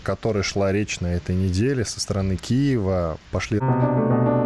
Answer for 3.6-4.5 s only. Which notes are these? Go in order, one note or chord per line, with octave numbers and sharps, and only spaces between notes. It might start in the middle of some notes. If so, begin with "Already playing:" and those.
Already playing: C3
B2
D4
A3
B2
D4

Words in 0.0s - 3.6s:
которой шла речь на этой неделе со стороны Киева, пошли